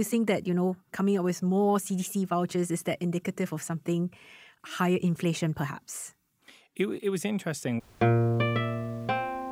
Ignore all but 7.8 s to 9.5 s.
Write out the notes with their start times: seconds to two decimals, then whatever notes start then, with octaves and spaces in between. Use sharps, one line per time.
8.01 A#2
8.40 D5
8.56 E5
9.09 C4